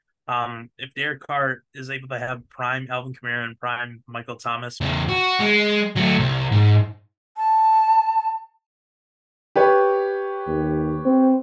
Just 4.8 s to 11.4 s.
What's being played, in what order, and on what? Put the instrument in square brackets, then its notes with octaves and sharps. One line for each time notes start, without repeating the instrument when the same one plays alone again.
[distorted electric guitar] E2 C#3
F#4
G#3
F#3 A3
C2
G#2
[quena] A5
[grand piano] G4 B4 C#5
[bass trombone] D#2
C4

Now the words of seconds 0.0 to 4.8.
um, if Derek Carr is able to have prime Alvin Kamara and prime Michael Thomas